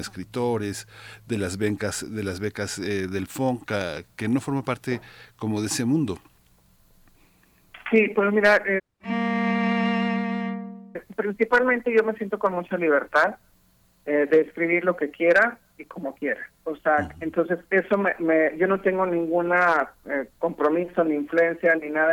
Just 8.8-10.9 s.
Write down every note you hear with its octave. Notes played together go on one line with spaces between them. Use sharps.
G3 A#3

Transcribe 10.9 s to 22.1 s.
principalmente yo me siento con mucha libertad de escribir lo que quiera y como quiera. O sea, entonces eso me, yo no tengo ninguna eh, compromiso, ni influencia, ni nada